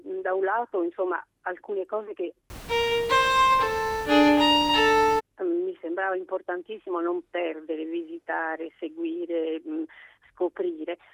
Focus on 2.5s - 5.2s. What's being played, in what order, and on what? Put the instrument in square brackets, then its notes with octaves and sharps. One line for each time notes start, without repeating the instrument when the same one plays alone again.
[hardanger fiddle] A#4
C5 C6
A4
D4 G#4
A#5
A4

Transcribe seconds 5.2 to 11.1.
um, mi sembrava importantissimo non perdere, visitare, seguire, um, scoprire,